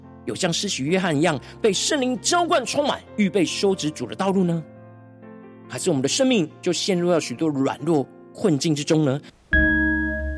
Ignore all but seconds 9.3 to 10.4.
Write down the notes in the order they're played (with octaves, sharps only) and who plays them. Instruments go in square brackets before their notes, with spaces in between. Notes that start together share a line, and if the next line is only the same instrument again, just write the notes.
[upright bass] C#2 A3 [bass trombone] D#4 [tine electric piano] G#6